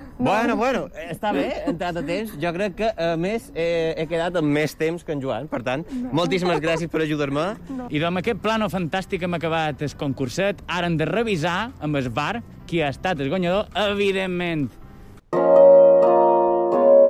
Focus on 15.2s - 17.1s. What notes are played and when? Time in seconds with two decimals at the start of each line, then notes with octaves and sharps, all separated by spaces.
15.33 F3 A#3 C#4 D#5
15.56 D#5
16.02 A#3 F4 D#5
16.72 G#3 B3 F4 C#5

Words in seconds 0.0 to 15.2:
Bueno, bueno, està bé, he entrat a temps. Jo crec que, a més, he, he quedat amb més temps que en Joan. Per tant, moltíssimes gràcies per ajudar-me. I amb aquest plano fantàstic hem acabat el concurset. Ara hem de revisar amb el bar qui ha estat el guanyador. Evidentment,